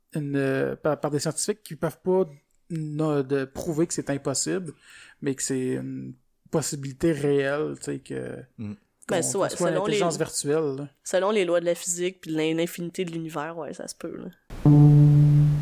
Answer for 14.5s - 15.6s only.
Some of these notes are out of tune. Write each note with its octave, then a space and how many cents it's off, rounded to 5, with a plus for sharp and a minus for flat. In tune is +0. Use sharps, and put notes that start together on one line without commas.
D3 +0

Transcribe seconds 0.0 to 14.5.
une euh, par, par des scientifiques qui peuvent pas no- de prouver que c'est impossible, mais que c'est une possibilité réelle, tu sais, que Mm. Ben, soit- qu'on soit selon les- l'intelligence virtuelle. là. Selon les lois de la physique puis l'infinité de l'univers, ouais, ça se peut, là.